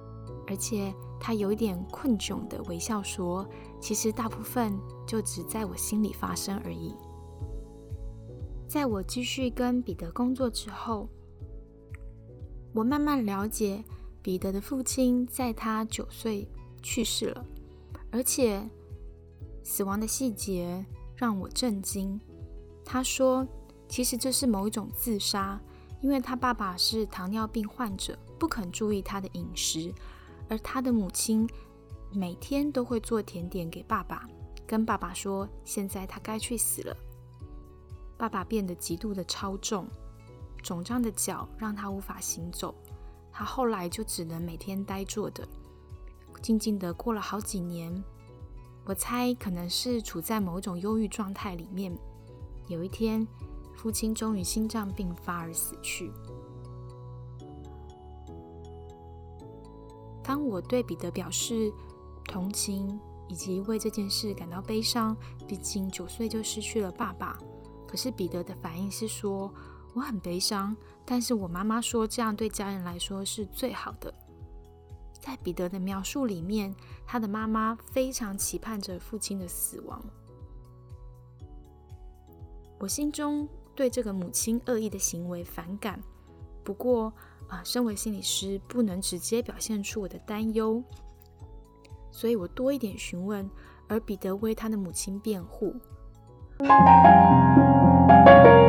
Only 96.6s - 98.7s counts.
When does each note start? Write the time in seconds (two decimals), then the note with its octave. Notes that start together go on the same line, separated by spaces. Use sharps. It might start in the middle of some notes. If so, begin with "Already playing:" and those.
Already playing: C#4
96.69 G#5 C6
96.78 F2
96.86 G5 A#5
97.04 G3 F5 G#5
97.31 C3
97.56 C#4
97.83 F2
98.09 G3 F5 G#5
98.26 C#5 F5
98.35 C3
98.44 A#4 C#5